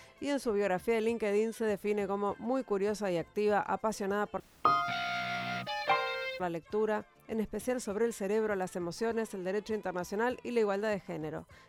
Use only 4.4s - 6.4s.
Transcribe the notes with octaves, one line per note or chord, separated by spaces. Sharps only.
F5 C6 D#6
B1 F#5
D5 G#5
A#4 C5 D5 G5 C6